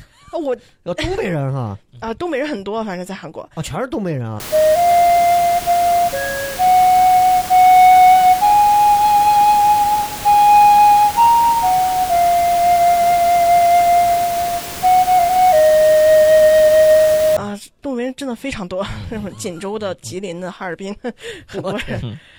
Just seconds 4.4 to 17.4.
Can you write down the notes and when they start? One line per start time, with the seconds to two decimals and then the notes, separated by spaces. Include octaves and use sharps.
4.52 D#5
4.75 F5
5.66 F5
6.12 C#5
6.58 F#5
7.49 F#5
8.41 G#5
10.25 G#5
11.16 A#5
11.62 F#5
12.09 F5
14.83 F#5
15.06 F#5
15.18 F5
15.29 F#5
15.52 D#5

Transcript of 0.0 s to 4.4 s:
啊我呃东北人哈 啊，东北人很多，反正在韩国啊，全是东北人啊。